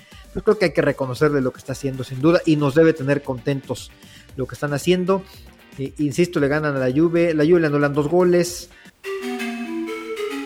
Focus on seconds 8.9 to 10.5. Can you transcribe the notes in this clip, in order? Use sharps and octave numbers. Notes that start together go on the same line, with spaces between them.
G4
B3
A#3
E4
A4
G#4
C#4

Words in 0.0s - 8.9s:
Yo creo que hay que reconocerle lo que está haciendo sin duda y nos debe tener contentos lo que están haciendo. Eh, insisto, le ganan a la Juve, la Juve le anulan dos goles.